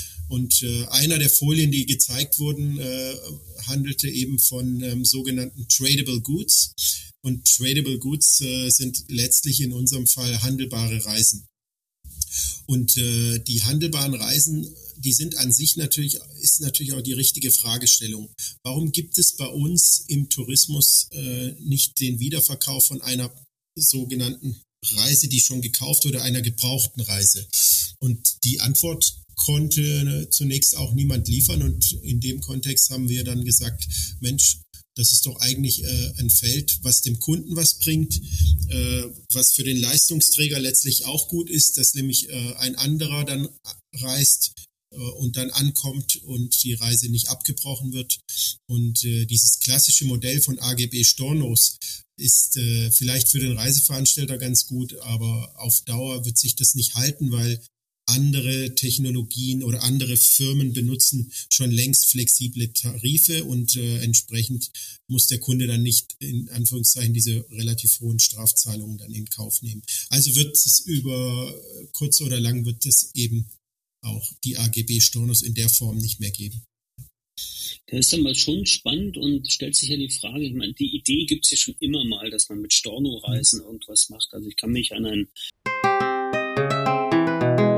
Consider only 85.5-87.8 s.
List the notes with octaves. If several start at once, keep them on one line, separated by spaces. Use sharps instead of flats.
C5
G4
C4
D#5
C#3
E5
C4
E3
B4
B2
G#3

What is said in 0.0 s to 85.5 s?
Und äh, einer der Folien, die gezeigt wurden, äh, handelte eben von ähm, sogenannten tradable Goods. Und tradable Goods äh, sind letztlich in unserem Fall handelbare Reisen. Und die handelbaren Reisen die sind an sich natürlich, ist natürlich auch die richtige Fragestellung. Warum gibt es bei uns im Tourismus äh, nicht den Wiederverkauf von einer sogenannten Reise, die schon gekauft oder einer gebrauchten Reise? Und die Antwort konnte äh, zunächst auch niemand liefern und in dem Kontext haben wir dann gesagt, Mensch, das ist doch eigentlich äh, ein Feld, was dem Kunden was bringt, äh, was für den Leistungsträger letztlich auch gut ist, dass nämlich äh, ein anderer dann reist, und dann ankommt und die Reise nicht abgebrochen wird. Und äh, dieses klassische Modell von AGB Stornos ist äh, vielleicht für den Reiseveranstalter ganz gut, aber auf Dauer wird sich das nicht halten, weil andere Technologien oder andere Firmen benutzen schon längst flexible Tarife und äh, entsprechend muss der Kunde dann nicht in Anführungszeichen diese relativ hohen Strafzahlungen dann in Kauf nehmen. Also wird es über kurz oder lang wird es eben auch die AGB Stornos in der Form nicht mehr geben. Das ist dann mal schon spannend und stellt sich ja die Frage, ich meine, die Idee gibt es ja schon immer mal, dass man mit Storno-Reisen irgendwas macht. Also ich kann mich an ein